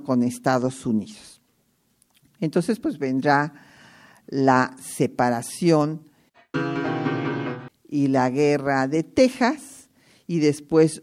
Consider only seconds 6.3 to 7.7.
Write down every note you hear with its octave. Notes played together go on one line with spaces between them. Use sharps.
C#3 E3
C#3
B2 D#3
A#2 C#3
A#2 C#3
B2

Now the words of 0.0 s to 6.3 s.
con Estados Unidos. Entonces, pues vendrá la separación